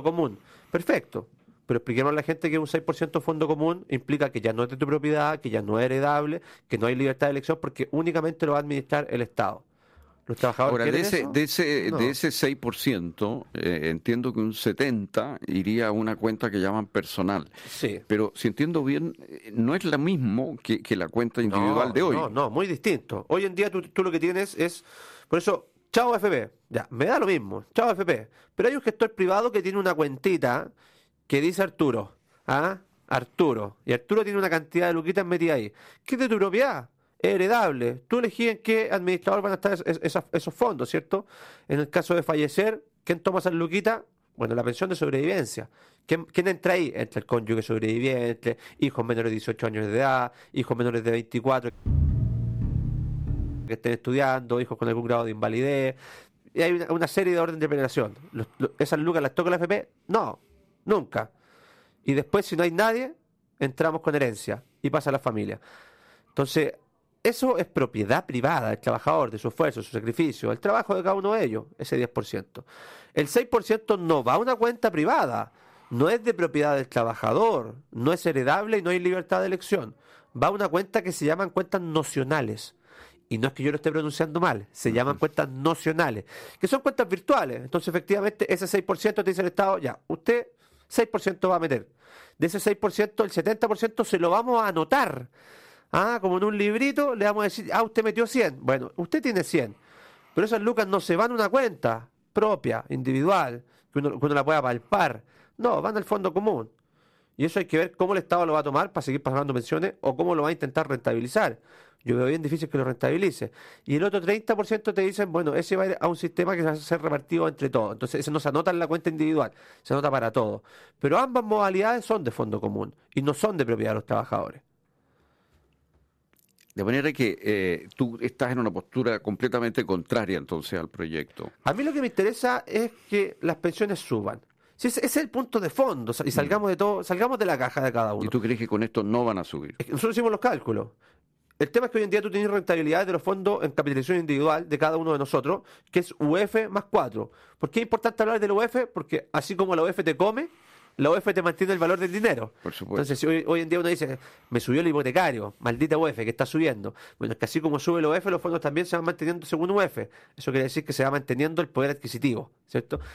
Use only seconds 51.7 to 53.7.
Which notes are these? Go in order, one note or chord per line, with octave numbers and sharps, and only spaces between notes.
D#2 C#3
A#1
D#1 D2
E1